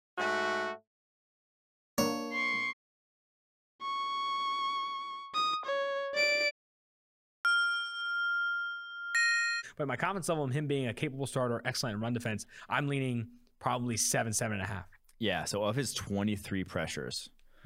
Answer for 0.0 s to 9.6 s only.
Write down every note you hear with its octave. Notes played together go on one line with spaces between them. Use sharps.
G#2 A3 F#4
A#3 D4 C#5
C6 C#6
C#6
D#6
C#5
D5 D7
F6
A#6 D#7